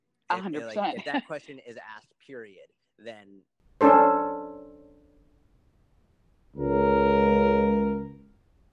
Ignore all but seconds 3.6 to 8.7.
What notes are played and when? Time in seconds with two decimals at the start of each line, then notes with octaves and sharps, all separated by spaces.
3.81 C#4 D4 A4 C5
6.57 C#2 A#4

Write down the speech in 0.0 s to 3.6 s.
If, hundred like. If that question is asked, period, then